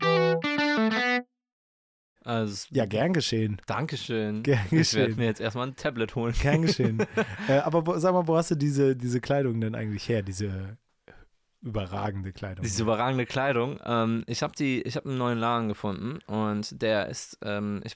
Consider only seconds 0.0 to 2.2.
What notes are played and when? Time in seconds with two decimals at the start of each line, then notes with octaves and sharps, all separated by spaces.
0.02 E3 G4
0.16 F#4
0.44 D4
0.58 D4
0.77 A3
0.91 A3
0.96 B3